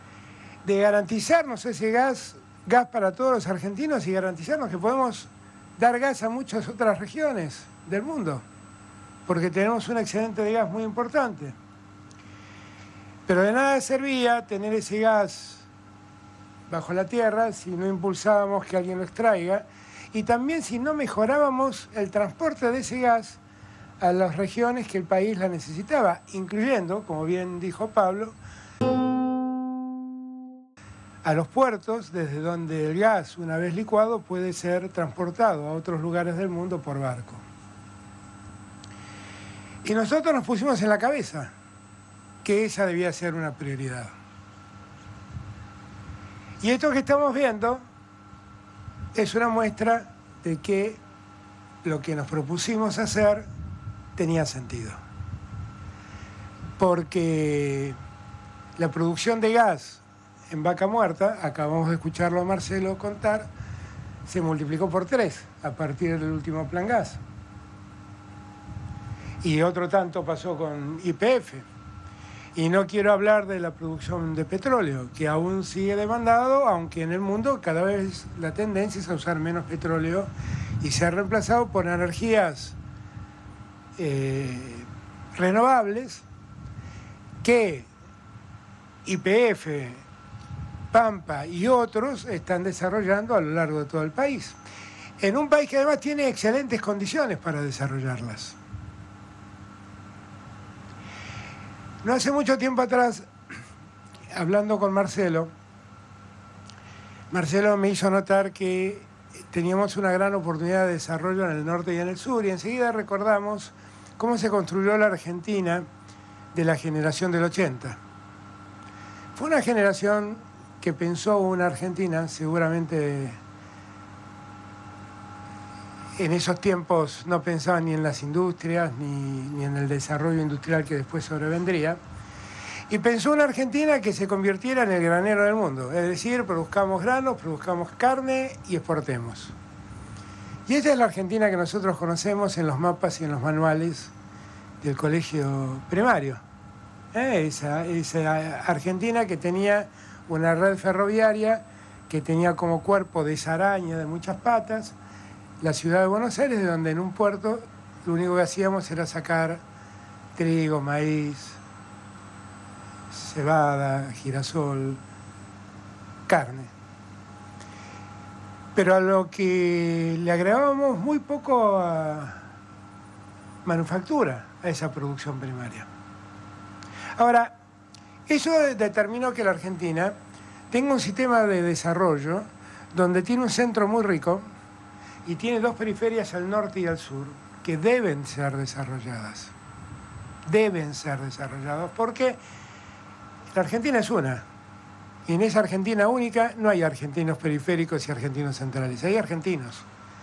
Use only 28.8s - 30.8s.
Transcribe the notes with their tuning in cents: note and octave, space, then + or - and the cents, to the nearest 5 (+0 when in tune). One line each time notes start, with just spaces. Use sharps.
C4 -35